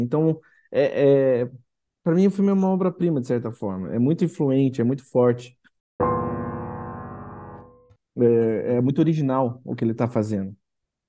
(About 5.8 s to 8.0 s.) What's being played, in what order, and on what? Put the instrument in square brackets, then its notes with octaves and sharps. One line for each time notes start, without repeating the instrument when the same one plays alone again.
[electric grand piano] G1 E2 A#2 [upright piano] B4 C6